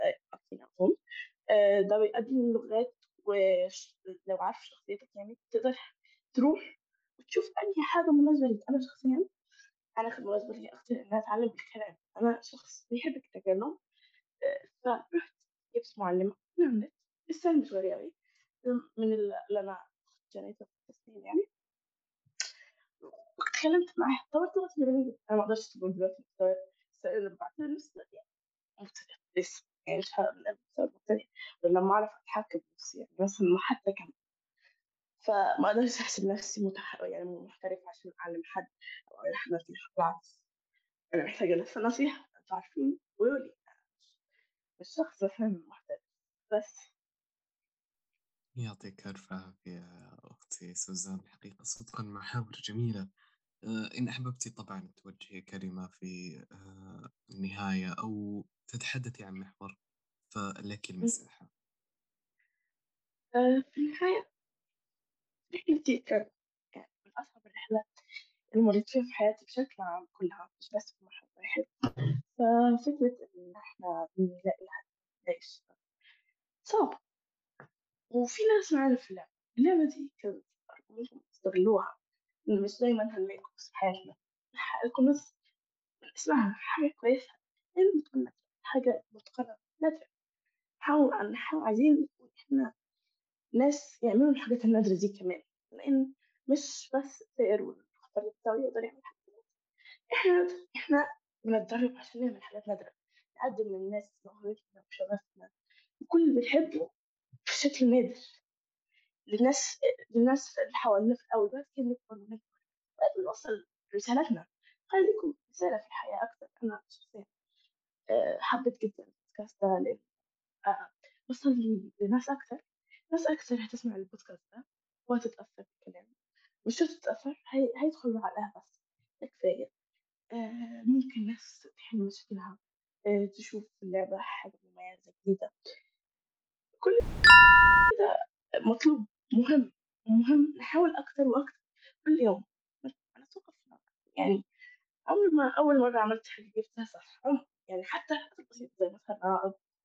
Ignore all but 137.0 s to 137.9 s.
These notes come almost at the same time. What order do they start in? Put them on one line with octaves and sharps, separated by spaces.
A6 F6 B5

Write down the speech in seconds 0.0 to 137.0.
أكيد أظن آه، ده بيقدم اللغات ولو عارف شخصيتك يعني تقدر تروح وتشوف أي حاجة مناسبة ليك. أنا شخصيا أنا كان مناسبة لي أكتر إن أتعلم الكلام. أنا شخص بيحب التكلم آه، فرحت جبت معلمة من النت السنة مش غالية أوي. من اللي أنا جنيتها في يعني. واتكلمت معاها طورت لغتي اليابانية أنا ما أقدرش تقول دلوقتي مستوى بعتها نفس مبتدئ لسه يعني مش لما أعرف أتحكم بنفسي يعني مثلا حتى كم فما أقدرش أحسب نفسي متح... يعني محترف عشان أعلم حد أو أعلم حد نصيحة بالعكس أنا محتاجة بس نصيحة أنتوا عارفين؟ قولوا لي. مش فهم محترف بس. يعطيك ألف عافية أختي سوزان حقيقة صدقا محاور جميلة. إن أحببتي طبعا توجهي كلمة في آه، النهاية أو تتحدثي عن محور فلك المساحة. آه، في النهاية رحلتي كانت يعني من أصعب الرحلات اللي مريت فيها في حياتي بشكل عام كلها مش بس في مرحلة واحد. ففكرة إن إحنا بنلاقي حد يعيش صعب وفي ناس معانا في اللعبة اللعبة دي كانت ممكن يستغلوها إن مش دايما هنلاقي كنوز في حياتنا. الكنوز اسمها حاجة كويسة. يعني بتكون حاجة متقنة. نادرة نحاول نحاول عايزين إحنا ناس يعملوا الحاجات النادرة دي كمان. لأن مش بس سائر والخطر بتاعه يقدر يعمل حاجات إحنا إحنا بنتدرب عشان نعمل حاجات نادرة. نقدم للناس موهبتنا وشغفنا. وكل اللي بنحبه بشكل نادر. للناس للناس اللي حوالينا في الأول بعد كده نكبر ونكبر. بعد نوصل رسالتنا. خليكم رسالة في الحياة أكثر. أنا شخصيا آه، حبيت جدا البودكاست ده لأن آه، وصل لناس أكثر. ناس أكثر هتسمع البودكاست ده وهتتأثر بالكلام. مش تتأثر هي... هيدخلوا عقلها بس. كفاية. آه ممكن ناس تحل مشاكلها تشوف اللعبة حاجة مميزة جديدة. كل